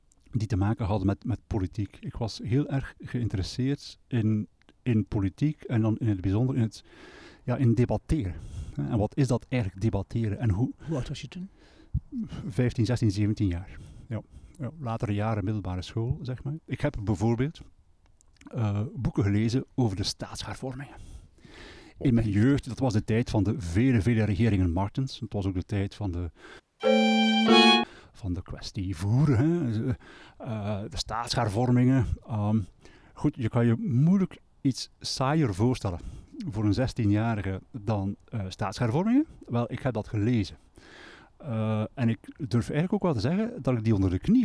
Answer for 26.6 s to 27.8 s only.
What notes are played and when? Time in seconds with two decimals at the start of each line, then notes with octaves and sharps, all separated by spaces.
26.83 A3 A4 C5 C#5 G5
27.48 A#3 F4 F#4 A4 G#5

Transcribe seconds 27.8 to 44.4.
van de kwestie voeren, hè. Uh, de staatshervormingen. Um, goed, je kan je moeilijk iets saaier voorstellen voor een 16-jarige dan uh, staatshervormingen. Wel, ik heb dat gelezen. Uh, en ik durf eigenlijk ook wel te zeggen dat ik die onder de knie